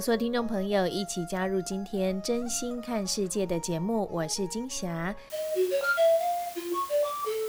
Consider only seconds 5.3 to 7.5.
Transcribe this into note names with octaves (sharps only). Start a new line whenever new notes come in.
D#5
F#4
C#5
F6
E5
F5
F4
C#6
D5
D6
A4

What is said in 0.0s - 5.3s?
所有听众朋友，一起加入今天真心看世界的节目，我是金霞。